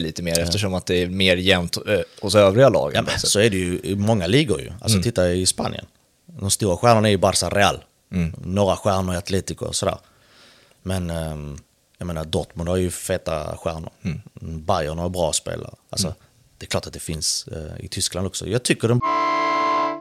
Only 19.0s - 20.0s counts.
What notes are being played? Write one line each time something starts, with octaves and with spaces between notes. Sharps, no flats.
D3 E4 C6